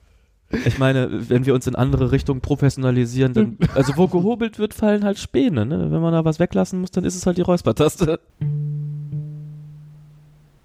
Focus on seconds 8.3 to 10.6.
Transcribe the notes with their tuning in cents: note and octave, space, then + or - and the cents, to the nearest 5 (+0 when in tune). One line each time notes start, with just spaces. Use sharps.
D3 +10
D3 +35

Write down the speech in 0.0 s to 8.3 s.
Ich meine, wenn wir uns in andere Richtungen professionalisieren, dann, also wo gehobelt wird, fallen halt Späne. Ne? Wenn man da was weglassen muss, dann ist es halt die Räuspertaste.